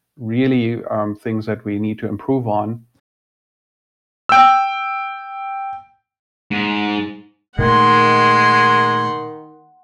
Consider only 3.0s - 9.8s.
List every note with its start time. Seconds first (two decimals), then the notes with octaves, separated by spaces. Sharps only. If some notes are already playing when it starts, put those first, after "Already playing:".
4.29 G5 E6
6.51 G#2
7.58 A#2 D#3 G#3 A3 F#5 C6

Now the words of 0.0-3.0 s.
really um, things that we need to improve on.